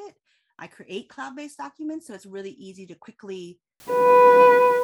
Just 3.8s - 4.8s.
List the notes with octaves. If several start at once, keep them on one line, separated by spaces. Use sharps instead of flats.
B4